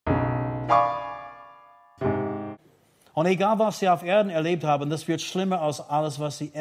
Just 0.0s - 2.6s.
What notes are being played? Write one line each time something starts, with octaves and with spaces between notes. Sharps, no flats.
B1 C#3
D5 F5 G#5 B5 C#6 D6
G#2 C3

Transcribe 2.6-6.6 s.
Und egal, was sie auf Erden erlebt haben, das wird schlimmer als alles, was sie